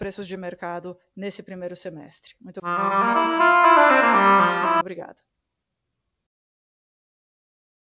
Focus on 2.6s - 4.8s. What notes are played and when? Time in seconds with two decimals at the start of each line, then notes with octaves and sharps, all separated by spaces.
2.64 F3
2.77 G3
2.89 G3
3.02 A#3
3.15 E4
3.40 F4
3.65 E4
3.77 D4
3.90 C4
4.02 A#3
4.14 G3
4.39 F3
4.65 E4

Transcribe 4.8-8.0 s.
obrigado.